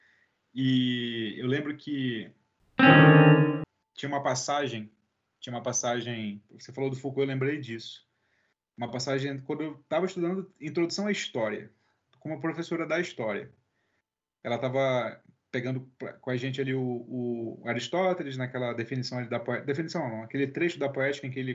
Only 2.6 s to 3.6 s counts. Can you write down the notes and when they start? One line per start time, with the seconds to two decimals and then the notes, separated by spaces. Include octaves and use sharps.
2.79 C4
2.83 C#4
2.86 D#3
2.90 F3
2.93 D3